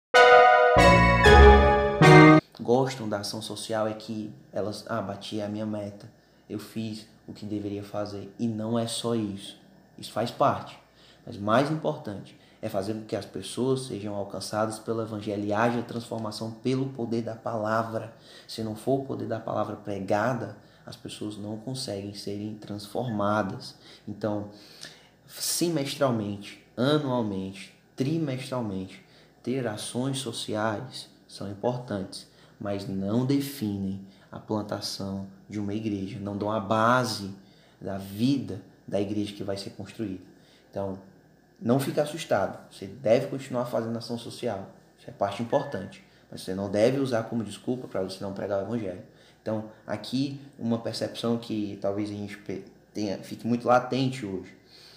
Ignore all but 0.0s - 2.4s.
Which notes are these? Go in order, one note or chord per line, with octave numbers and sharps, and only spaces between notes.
B4 D#5 F5 F#5
A#1 C#5 B5 A#6 C#7 E7
C#2 G#4 F#5 G#5 G#6 A6
D5
D#3 D#4 F#4 D6 A#6 C7